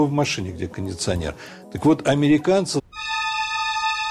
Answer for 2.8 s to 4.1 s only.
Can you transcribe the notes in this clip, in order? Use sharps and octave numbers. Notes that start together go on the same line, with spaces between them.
A5 D#6